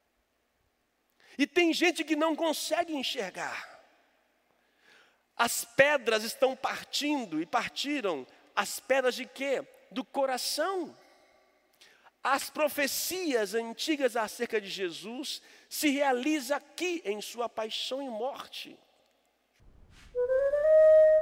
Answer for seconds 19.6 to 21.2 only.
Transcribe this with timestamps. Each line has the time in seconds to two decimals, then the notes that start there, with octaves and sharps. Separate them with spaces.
20.15 B4
20.28 C5
20.39 C#5
20.52 D5
20.64 D#5